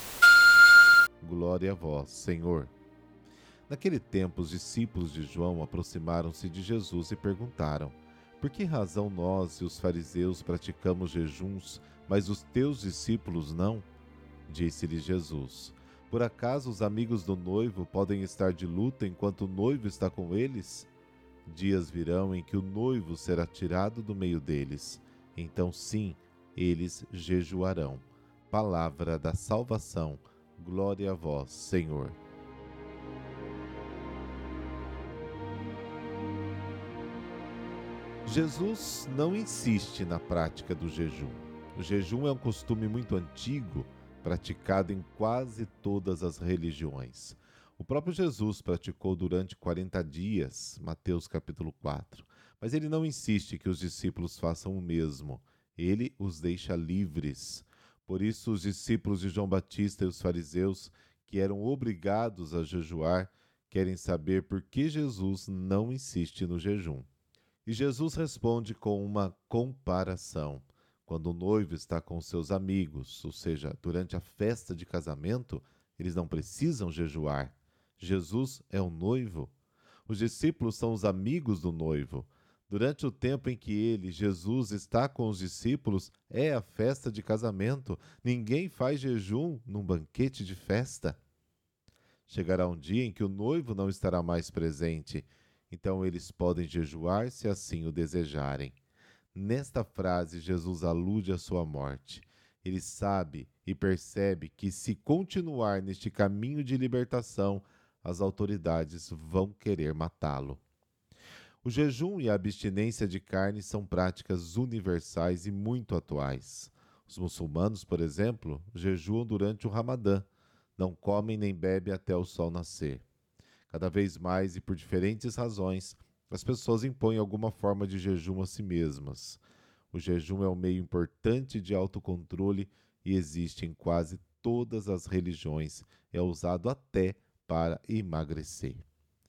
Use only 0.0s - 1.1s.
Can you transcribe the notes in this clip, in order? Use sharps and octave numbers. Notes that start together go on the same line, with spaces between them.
F6